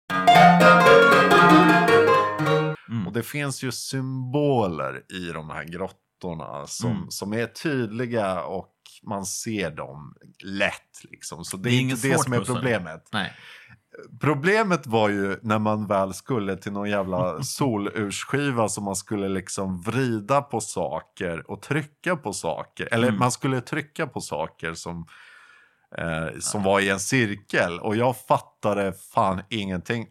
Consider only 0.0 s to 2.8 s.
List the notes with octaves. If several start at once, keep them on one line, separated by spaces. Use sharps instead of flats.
F#2
F5
F3 D#5 F#5
A#3 C5 D#5
C5
F#2 A#4 C#5
C#5
F#2 G#4 C5
F4 G#4
F3
D#4 F#4
A#3
F4 G#4
G#2 F#4 A#4
G#4 C5
G#2
D#3
A#4 C#5